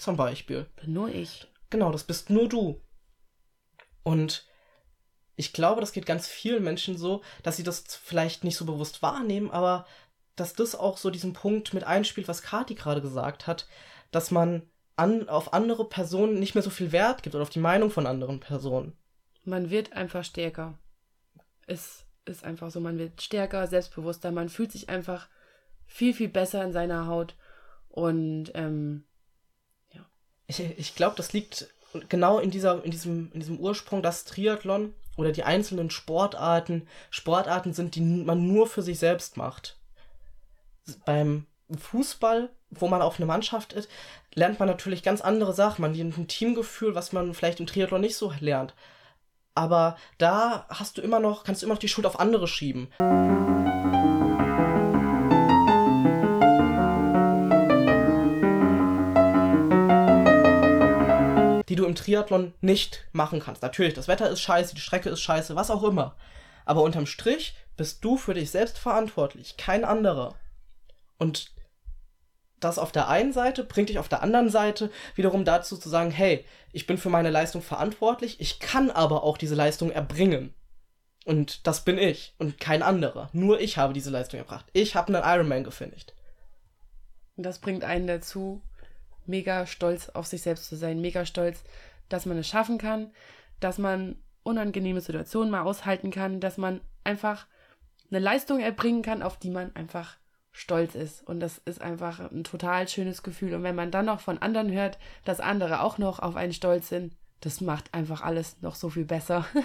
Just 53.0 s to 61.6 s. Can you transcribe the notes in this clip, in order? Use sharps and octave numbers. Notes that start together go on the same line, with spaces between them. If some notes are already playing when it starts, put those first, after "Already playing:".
Already playing: F#3 F5
F#2
G3
F#2
F#2 F#5
F#2
G5
D#3
C#2
C#2
E3
G#3
C#2
C3
E3 A5
F2 A#5
G#3 A5
C3
E3
G#3
D3 F5
D#2
F#3
D3
F#3
D3
D#3 E5
C3 D5
D2 D#5
D#3
D#3
G3
F#2
F#2
F#2
F#2 E5
F#2
D#3
F#3
F#3 F5
F2 E5
D3 D#5
F2 D#5
D3 D#5
C#2 D#5
C#2
E5
C#3
G#3 F5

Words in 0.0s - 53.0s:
zum Beispiel. Nur ich. Genau, das bist nur du. Und ich glaube, das geht ganz vielen Menschen so, dass sie das vielleicht nicht so bewusst wahrnehmen, aber dass das auch so diesen Punkt mit einspielt, was Kati gerade gesagt hat, dass man an, auf andere Personen nicht mehr so viel Wert gibt oder auf die Meinung von anderen Personen. Man wird einfach stärker. Es ist einfach so, man wird stärker, selbstbewusster, man fühlt sich einfach viel, viel besser in seiner Haut. Und ähm. Ich, ich glaube, das liegt genau in dieser, in diesem, in diesem Ursprung, dass Triathlon oder die einzelnen Sportarten Sportarten sind, die man nur für sich selbst macht. Beim Fußball, wo man auf eine Mannschaft ist, lernt man natürlich ganz andere Sachen. Man lernt ein Teamgefühl, was man vielleicht im Triathlon nicht so lernt. Aber da hast du immer noch, kannst du immer noch die Schuld auf andere schieben,